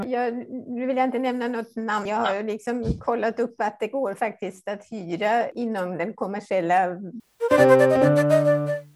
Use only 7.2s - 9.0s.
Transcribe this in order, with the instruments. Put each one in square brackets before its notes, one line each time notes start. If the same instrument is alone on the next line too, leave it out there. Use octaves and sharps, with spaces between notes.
[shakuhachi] A#4
[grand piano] D4 [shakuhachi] C5
[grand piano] C3 C4 [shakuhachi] D5
[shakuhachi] C5
D5
D#5
[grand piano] C4
[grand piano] D3 D4 [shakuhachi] D5
[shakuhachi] D5
D#5
D5
D5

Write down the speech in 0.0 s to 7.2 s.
Jag, nu vill jag inte nämna något namn. Jag har liksom kollat upp att det går faktiskt att hyra inom den kommersiella